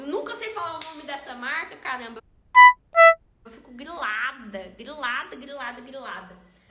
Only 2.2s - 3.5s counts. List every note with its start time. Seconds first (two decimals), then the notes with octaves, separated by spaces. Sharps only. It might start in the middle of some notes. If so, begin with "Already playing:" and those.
2.56 B5
2.97 E5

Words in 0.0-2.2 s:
Eu nunca sei falar o nome dessa marca, caramba.